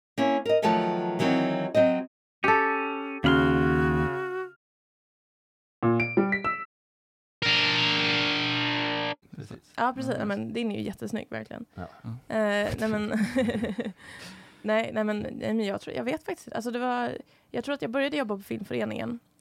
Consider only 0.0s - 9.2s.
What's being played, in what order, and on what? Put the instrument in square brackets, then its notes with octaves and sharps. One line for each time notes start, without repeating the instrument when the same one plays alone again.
[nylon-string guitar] A#3 C#4 E4
A#4 D#5
D#3 F3 F#3 A3 B4 A5
D#3 E3 F#3 C4 F#4
F#3 C4 C5 D#5
[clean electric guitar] C#4 [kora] G4 A4
[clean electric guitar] D#2 B5 C6 [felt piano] C#3 F6 [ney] F#4
[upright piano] A#2
D7
G3
B6
E6
[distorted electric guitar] D4 A#4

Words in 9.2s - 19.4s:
precis. Ja, precis. Ja, men din är ju jättesnygg verkligen. Ja. Eh, nej men, nej, nej men, nej, men jag, tror, jag vet faktiskt alltså det var, Jag tror att jag började jobba på filmföreningen.